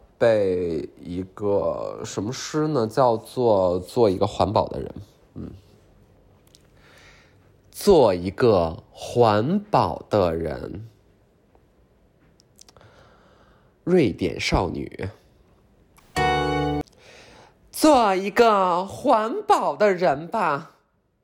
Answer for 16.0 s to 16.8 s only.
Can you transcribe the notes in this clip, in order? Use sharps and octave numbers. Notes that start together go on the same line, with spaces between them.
D2 F#4 A#4 B4 F#5 G#5